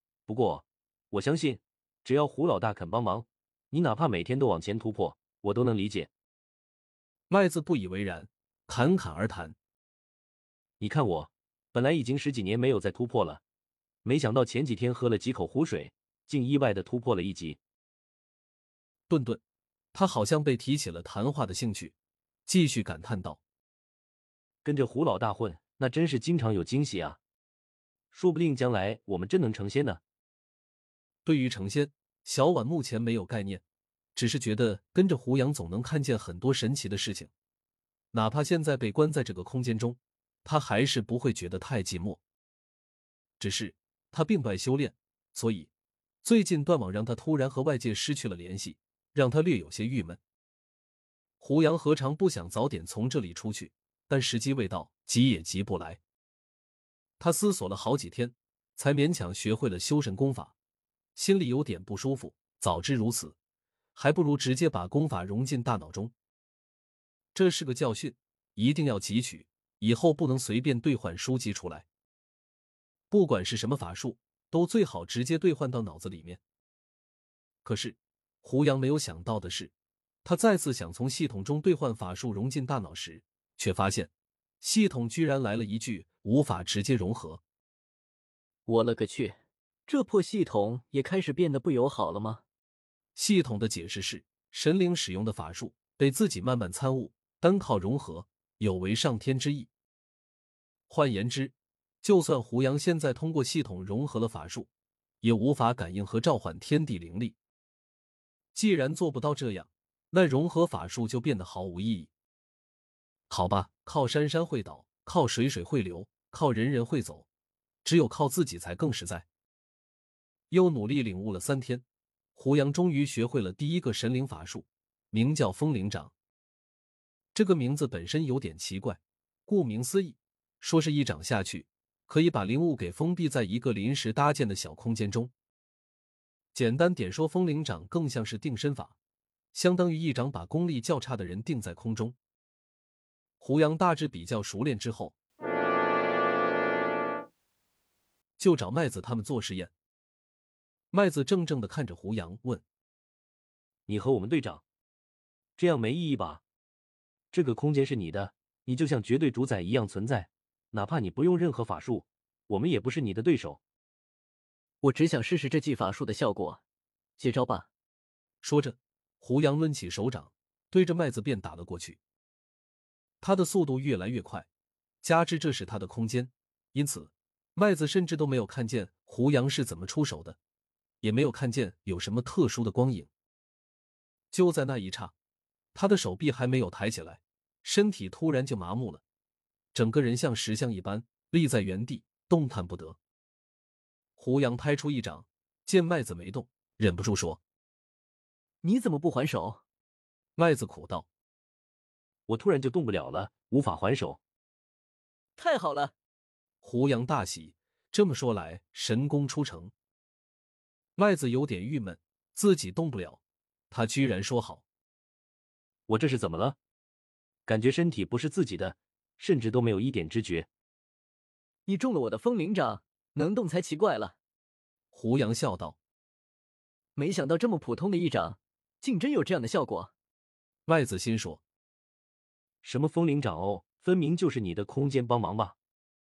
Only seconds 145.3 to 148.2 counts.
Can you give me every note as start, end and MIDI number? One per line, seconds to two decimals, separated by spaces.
145.42 147.20 41
145.42 147.20 47
145.42 147.20 52
145.42 147.20 58
145.42 147.20 61
145.42 147.20 62